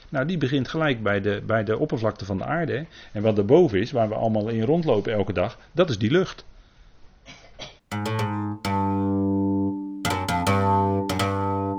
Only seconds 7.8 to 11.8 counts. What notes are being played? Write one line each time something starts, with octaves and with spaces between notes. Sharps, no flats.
G#2
A2
G#2
G2
F2
F#2
F2
G2
F#2
G2